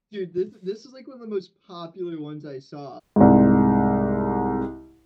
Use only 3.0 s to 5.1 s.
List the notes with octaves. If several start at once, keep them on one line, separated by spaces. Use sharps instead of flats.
C2 G#2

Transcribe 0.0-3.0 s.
Dude, this this is like one of the most popular ones I saw.